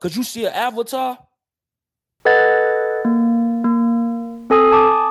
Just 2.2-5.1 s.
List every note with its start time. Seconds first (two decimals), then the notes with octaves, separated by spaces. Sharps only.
2.25 A4 B4 D#5 F#5 G#6 A6
3.05 A#3
3.64 A#3
4.50 C4 A4 G#5 D#6
4.71 G#5 A5 D6 D#6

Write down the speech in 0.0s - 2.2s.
Cause you see an avatar?